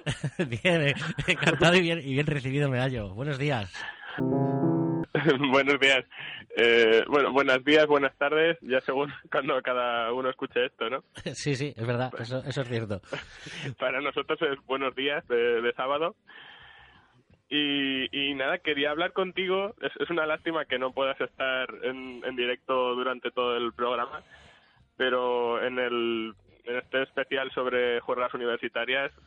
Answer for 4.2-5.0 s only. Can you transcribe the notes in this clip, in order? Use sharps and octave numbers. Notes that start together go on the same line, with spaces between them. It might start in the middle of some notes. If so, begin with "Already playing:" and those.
Already playing: C3 E3
C#3
E3